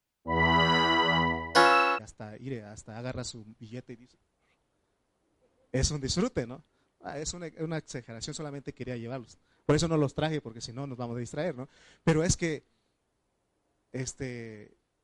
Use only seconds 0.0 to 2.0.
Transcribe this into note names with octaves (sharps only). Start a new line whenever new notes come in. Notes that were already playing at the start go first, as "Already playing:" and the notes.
E2 B5
C#4 F4 B4 E6